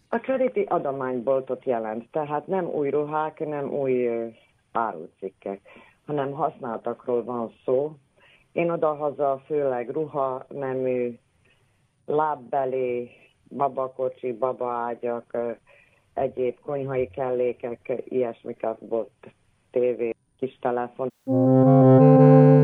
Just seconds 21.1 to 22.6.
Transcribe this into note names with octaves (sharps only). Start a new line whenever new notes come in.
B2 C4
C3
C#3
C3
D3
D3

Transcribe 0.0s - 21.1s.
A Charity adományboltot jelent, tehát nem új ruhák, nem új árucikkek, hanem használtakról van szó. Én oda-haza főleg ruha nemű lábbeli, babakocsi, babaágyak, egyéb konyhai kellékek, ilyesmiket volt, tévé, kis telefon.